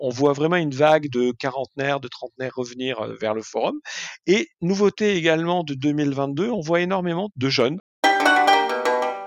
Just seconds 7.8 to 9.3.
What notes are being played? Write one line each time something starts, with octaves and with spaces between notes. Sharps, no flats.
G3 G4 G5
D3
F#4 F#5
G3
G4 G5
A#3
B2
B2
G3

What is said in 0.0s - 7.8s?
On voit vraiment une vague de quarantenaires, de trentenaires revenir euh, vers le forum. Et nouveauté également de 2022, on voit énormément de jeunes.